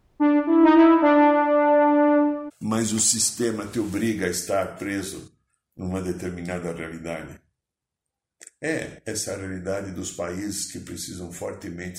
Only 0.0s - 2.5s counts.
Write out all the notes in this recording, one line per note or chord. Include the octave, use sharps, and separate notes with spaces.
D4
E4
D#4
E4
D4